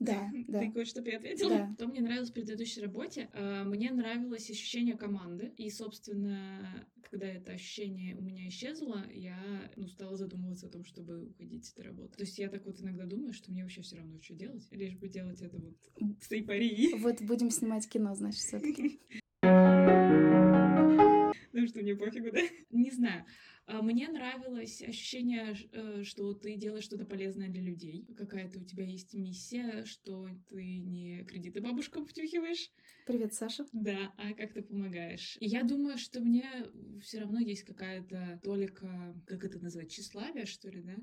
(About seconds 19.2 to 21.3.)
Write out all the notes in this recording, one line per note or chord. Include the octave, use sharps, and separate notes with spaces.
F#3
C#4
F#4
D#3
F#3
C#4
D#4
G#4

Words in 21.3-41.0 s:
Ну что, мне пофигу, да? Не знаю. А, Мне нравилось ощущение, э, что ты делаешь что-то полезное для людей. Какая-то у тебя есть миссия, что ты не кредиты бабушкам втюхиваешь, Привет, Саша. да, а как ты помогаешь. И я думаю, что мне все равно есть какая-то толика, как это назвать, тщеславия, что ли, да?